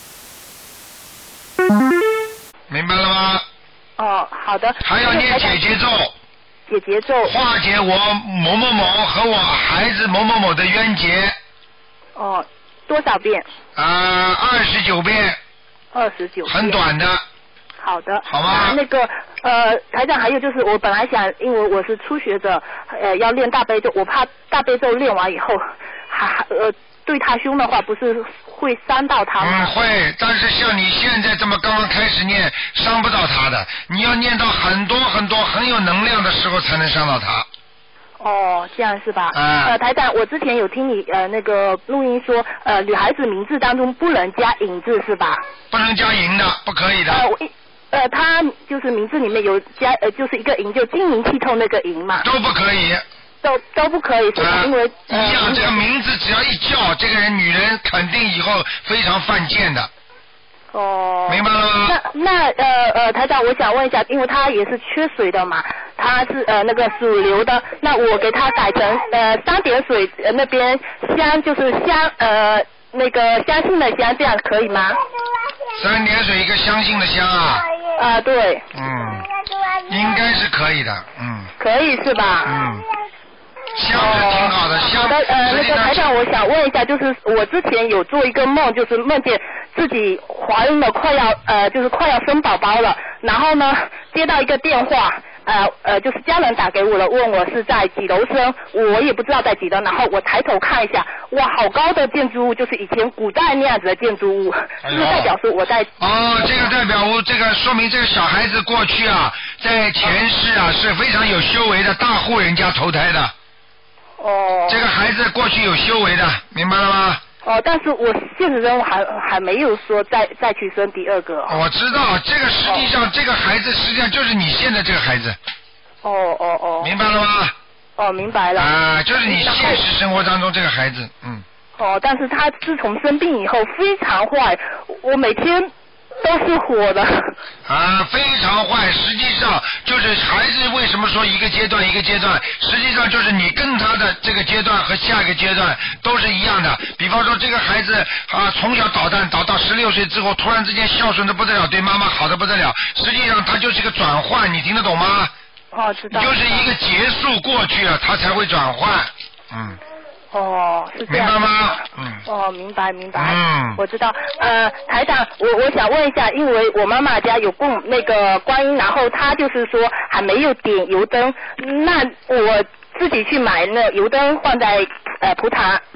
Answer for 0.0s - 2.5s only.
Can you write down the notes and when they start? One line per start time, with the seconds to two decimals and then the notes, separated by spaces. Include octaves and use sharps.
1.59 F#4
1.69 G#3
1.80 C4
1.91 F4
2.01 A4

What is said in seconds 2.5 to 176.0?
明白了吗？哦，好的。还要念姐姐咒，姐姐咒。化解我某某某和我孩子某某某的冤结。哦，多少遍？啊，二十九遍，二十九。很短的。好的。好吗那那个呃，台长，还有就是，我本来想，因为我是初学者，呃，要练大悲咒，我怕大悲咒练完以后，还还呃，对他凶的话，不是会伤到他吗？嗯，会，但是像你现在这么刚刚开始念，伤不到他的。你要念到很多很多很有能量的时候，才能伤到他。哦，这样是吧？嗯呃，台长，我之前有听你呃那个录音说，呃，女孩子名字当中不能加银字是吧？不能加银的，不可以的。呃，我一呃，他就是名字里面有加呃，就是一个银，就晶莹剔透那个银嘛，都不可以。都都不可以，是吧？啊因为呃，一样，这个名字只要一叫，这个人女人肯定以后非常犯贱的。哦。明白了吗？那那呃呃，台长，我想问一下，因为他也是缺水的嘛，他是呃那个主流的，那我给他改成呃三点水呃那边香就是香呃那个相信的香，这样可以吗？三点水一个相信的相啊，啊、对，嗯，应该是可以的，嗯可以是吧？嗯，香是挺好的，香好的，呃，那个台长，我想问一下，就是我之前有做一个梦，就是梦见自己怀孕了，快要呃，就是快要生宝宝了，然后呢，接到一个电话，呃呃，就是家人打给我了，问我是在几楼生，我也不知道在几楼，然后我抬头看一下，哇，好高的建筑物，就是以前古代那样子的建筑物，哎呦就是代表说我在哦，这个代表我这个说明这个小孩子过去啊，在前世啊是非常有修为的大户人家投胎的。哦。这个孩子过去有修为的，明白了吗？哦，但是我现实中还还没有说再再去生第二个。我知道，这个实际上这个孩子实际上就是你现在这个孩子，哦哦哦。明白了吗？哦，明白了。啊，就是你现实生活当中这个孩子，嗯。哦，但是他自从生病以后非常坏，我每天都是火的。啊，非常坏。实际上就是孩子为什么说一个阶段一个阶段，实际上就是你跟他的这个阶段和下一个阶段都是一样的。比方说这个孩子啊，从小捣蛋捣到十六岁之后，突然之间孝顺的不得了，对妈妈好的不得了，实际上他就是一个转换，你听得懂吗？哦，知道。就是一个结束过去了，他才会转换。嗯，哦，是这样。明白吗？嗯。哦，明白明白。嗯我知道。呃，台长，我我想问一下，因为我妈妈家有供那个观音，然后她就是说还没有点油灯，那我自己去买那油灯放在呃菩萨